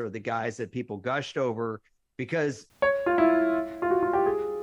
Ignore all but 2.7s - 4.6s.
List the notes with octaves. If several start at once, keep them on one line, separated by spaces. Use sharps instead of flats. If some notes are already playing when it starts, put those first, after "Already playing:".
C#5
F4
E4
F4
F#4
F4
G4
G#4